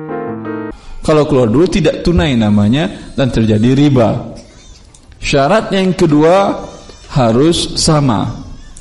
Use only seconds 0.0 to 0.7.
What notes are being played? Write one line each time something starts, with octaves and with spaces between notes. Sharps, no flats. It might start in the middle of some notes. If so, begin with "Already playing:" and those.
Already playing: D#3
A3 C4 F4 A#4
A2
A3 D#4 A#4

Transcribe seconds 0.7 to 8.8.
Kalau keluar dulu tidak tunai namanya dan terjadi riba. Syarat yang kedua harus sama.